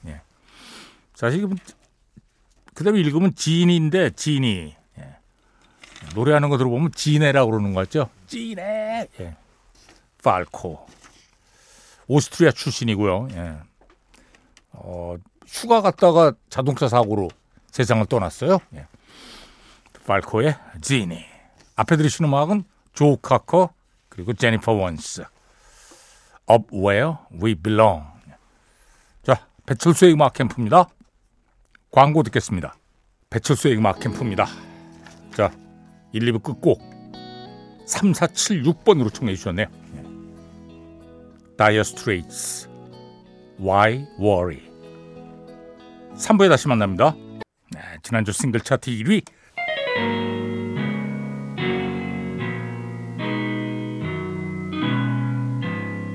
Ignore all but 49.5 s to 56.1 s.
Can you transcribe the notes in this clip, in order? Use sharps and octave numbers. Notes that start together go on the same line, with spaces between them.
F5
D#5
C#5
B4
G#2 F#3 A#3 A#4
C#3 G#3 B3
F2 C#3 F#3 A#3 F#4
A#2 F3 B3
B2 G#3 B3 D#4
F#2 D#3 F#3
D#4
B2 G#3 B3 C#4
G#2 F3 B3